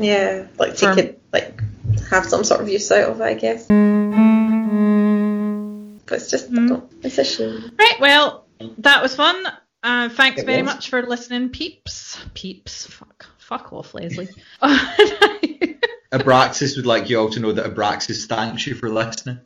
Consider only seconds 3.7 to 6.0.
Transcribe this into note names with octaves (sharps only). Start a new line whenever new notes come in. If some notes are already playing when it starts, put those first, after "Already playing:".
Already playing: G#3
A3
G#3